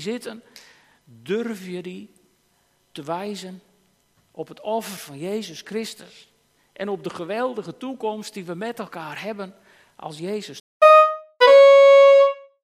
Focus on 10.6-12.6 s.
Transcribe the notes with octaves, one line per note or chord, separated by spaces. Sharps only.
D#5
B4
C#5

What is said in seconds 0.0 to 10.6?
zitten? Durf je die te wijzen op het offer van Jezus Christus? En op de geweldige toekomst die we met elkaar hebben als Jezus